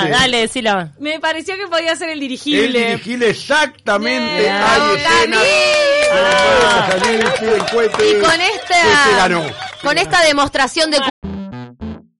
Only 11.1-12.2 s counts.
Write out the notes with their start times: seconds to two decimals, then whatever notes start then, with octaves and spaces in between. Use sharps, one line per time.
11.24 E2 G3
11.52 B2
11.81 E2 A3